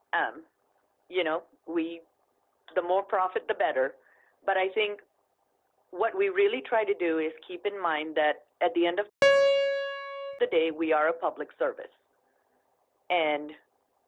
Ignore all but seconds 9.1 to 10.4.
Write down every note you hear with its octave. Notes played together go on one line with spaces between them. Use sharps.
C#5